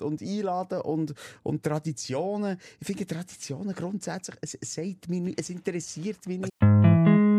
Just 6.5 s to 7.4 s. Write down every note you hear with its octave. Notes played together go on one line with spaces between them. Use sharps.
G#2
E3
G#3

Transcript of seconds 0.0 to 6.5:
und einladen und, und Traditionen. Ich finde Traditionen grundsätzlich, es, sagt mir nichts, es interessiert mich nicht.